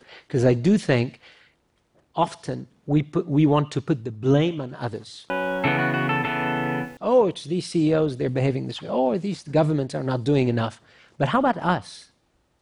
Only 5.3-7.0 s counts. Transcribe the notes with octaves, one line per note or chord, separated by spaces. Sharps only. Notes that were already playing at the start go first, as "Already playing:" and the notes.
Already playing: F#3 C#4 B4
C#3 E3 B3 A4
F#4
F#4
A4
C#3 E3 B3 A4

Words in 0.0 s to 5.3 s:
Because I do think often we, put, we want to put the blame on others.